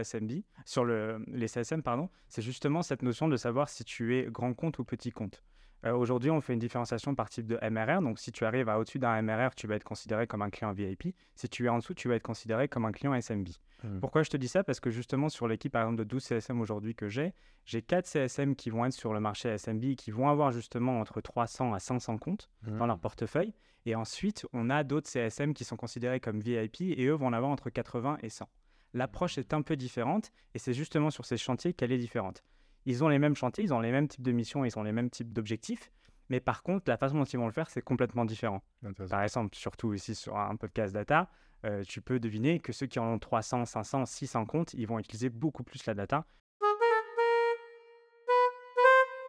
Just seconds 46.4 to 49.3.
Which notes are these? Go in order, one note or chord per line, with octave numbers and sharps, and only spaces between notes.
G#4
A#4
A4
A#4
B4
B4
C5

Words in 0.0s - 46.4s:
SMB, sur le, les CSM, pardon. C'est justement cette notion de savoir si tu es grand compte ou petit compte. Euh, aujourd'hui, on fait une différenciation par type de MRR. Donc, si tu arrives à au-dessus d'un MRR, tu vas être considéré comme un client VIP. Si tu es en dessous, tu vas être considéré comme un client SMB. Hmm. Pourquoi je te dis ça? Parce que justement, sur l'équipe, par exemple, de 12 CSM aujourd'hui que j'ai, j'ai 4 CSM qui vont être sur le marché SMB, qui vont avoir justement entre 300 à 500 comptes Hmm. dans leur portefeuille. Et ensuite, on a d'autres CSM qui sont considérés comme VIP et eux vont en avoir entre 80 et 100. L'approche est un peu différente et c'est justement sur ces chantiers qu'elle est différente. Ils ont les mêmes chantiers, ils ont les mêmes types de missions, ils ont les mêmes types d'objectifs, mais par contre, la façon dont ils vont le faire, c'est complètement différent. Par exemple, surtout ici sur un podcast data, euh, tu peux deviner que ceux qui en ont 300, 500, 600 comptes, ils vont utiliser beaucoup plus la data